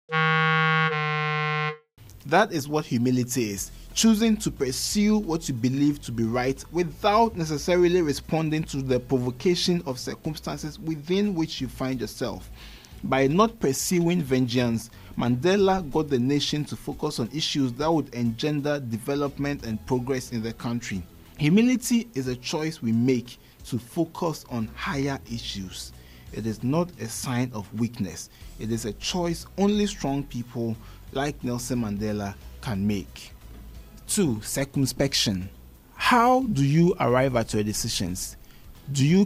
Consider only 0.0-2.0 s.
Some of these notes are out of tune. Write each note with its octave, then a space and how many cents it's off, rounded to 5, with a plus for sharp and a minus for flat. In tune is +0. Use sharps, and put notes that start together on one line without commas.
D#3 +35
D#3 -35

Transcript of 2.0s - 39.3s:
That is what humility is choosing to pursue what you believe to be right without necessarily responding to the provocation of circumstances within which you find yourself. By not pursuing vengeance, Mandela got the nation to focus on issues that would engender development and progress in the country. Humility is a choice we make to focus on higher issues. It is not a sign of weakness, it is a choice only strong people like Nelson Mandela can make. 2. Circumspection. How do you arrive at your decisions? Do you